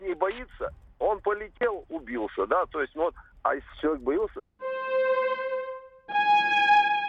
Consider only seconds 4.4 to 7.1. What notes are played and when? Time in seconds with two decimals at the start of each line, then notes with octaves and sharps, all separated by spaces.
4.63 C5
6.13 G#5